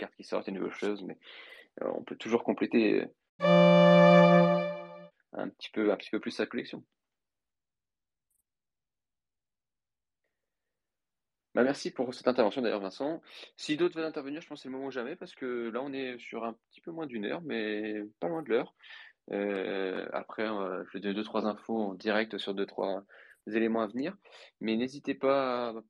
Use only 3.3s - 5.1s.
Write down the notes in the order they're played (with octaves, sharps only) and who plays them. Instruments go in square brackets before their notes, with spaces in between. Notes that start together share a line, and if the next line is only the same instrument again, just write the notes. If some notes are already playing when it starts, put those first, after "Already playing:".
[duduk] F3 [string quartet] D5